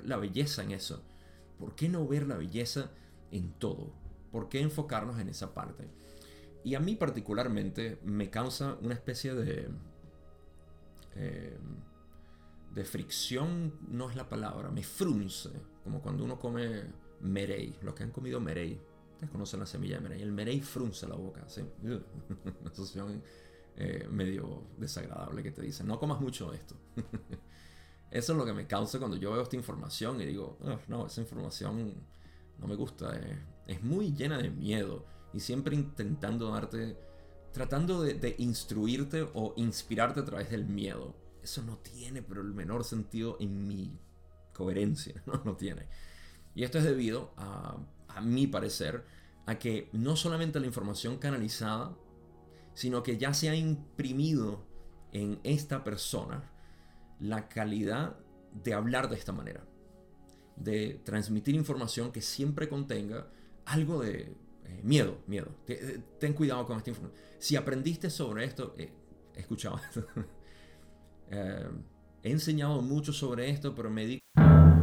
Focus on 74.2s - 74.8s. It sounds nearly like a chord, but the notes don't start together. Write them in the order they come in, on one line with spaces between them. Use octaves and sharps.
D#3 A3 E2